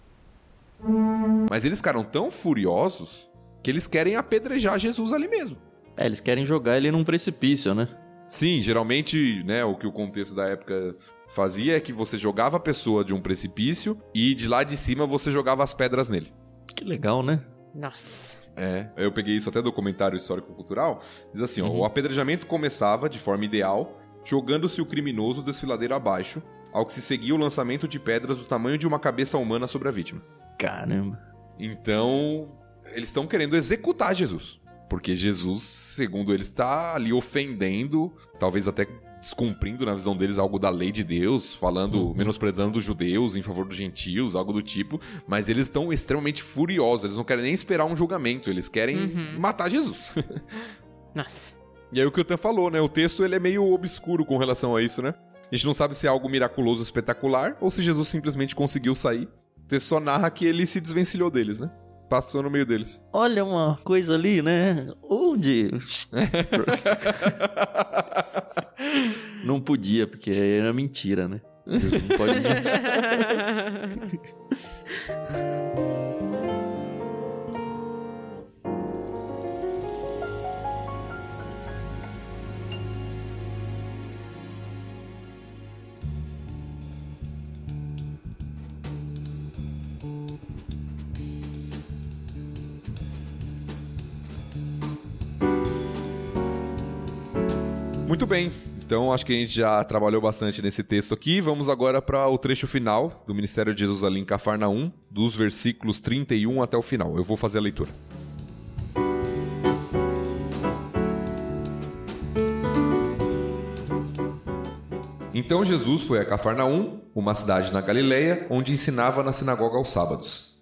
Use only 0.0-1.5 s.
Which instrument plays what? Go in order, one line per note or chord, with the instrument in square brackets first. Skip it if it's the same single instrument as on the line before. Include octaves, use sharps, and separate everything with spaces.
[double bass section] A3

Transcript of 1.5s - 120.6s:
Mas eles ficaram tão furiosos que eles querem apedrejar Jesus ali mesmo. É, eles querem jogar ele num precipício, né? Sim, geralmente, né, o que o contexto da época fazia é que você jogava a pessoa de um precipício e de lá de cima você jogava as pedras nele. Que legal, né? Nossa. É, eu peguei isso até do comentário histórico-cultural. Diz assim: uhum. ó, o apedrejamento começava, de forma ideal, jogando-se o criminoso desfiladeiro abaixo, ao que se seguia o lançamento de pedras do tamanho de uma cabeça humana sobre a vítima. Caramba. Então, eles estão querendo executar Jesus. Porque Jesus, segundo eles, está ali ofendendo, talvez até descumprindo na visão deles algo da lei de Deus, falando, uhum. menosprezando os judeus em favor dos gentios, algo do tipo, mas eles estão extremamente furiosos, eles não querem nem esperar um julgamento, eles querem uhum. matar Jesus. Nossa. E aí o que o Tan falou, né? O texto ele é meio obscuro com relação a isso, né? A gente não sabe se é algo miraculoso espetacular ou se Jesus simplesmente conseguiu sair. O texto só narra que ele se desvencilhou deles, né? Passou no meio deles. Olha uma coisa ali, né? Onde? não podia, porque era mentira, né? Jesus não pode mentir. Muito bem. Então acho que a gente já trabalhou bastante nesse texto aqui. Vamos agora para o trecho final do Ministério de Jesus ali em Cafarnaum, dos versículos 31 até o final. Eu vou fazer a leitura. Então Jesus foi a Cafarnaum, uma cidade na Galileia, onde ensinava na sinagoga aos sábados.